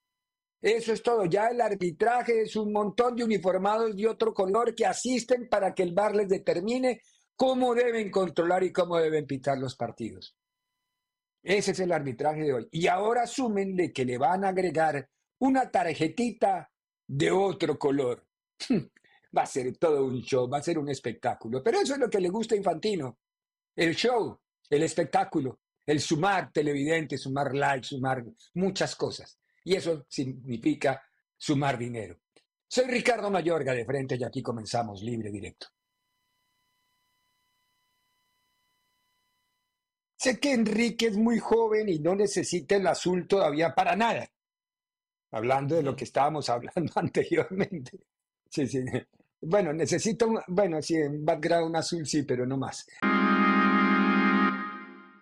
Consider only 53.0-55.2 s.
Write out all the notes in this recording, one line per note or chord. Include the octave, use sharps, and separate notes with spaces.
G3 G#3 C4 D#4 F4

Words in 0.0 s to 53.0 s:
Eso es todo. Ya el arbitraje es un montón de uniformados de otro color que asisten para que el bar les determine cómo deben controlar y cómo deben pitar los partidos. Ese es el arbitraje de hoy. Y ahora asumen que le van a agregar una tarjetita de otro color. Va a ser todo un show, va a ser un espectáculo. Pero eso es lo que le gusta a Infantino. El show, el espectáculo, el sumar televidente, sumar likes, sumar muchas cosas. Y eso significa sumar dinero. Soy Ricardo Mayorga de frente y aquí comenzamos libre directo. Sé que Enrique es muy joven y no necesita el azul todavía para nada hablando de lo que estábamos hablando anteriormente. Sí, sí. Bueno, necesito, un, bueno, sí, un background azul, sí, pero no más.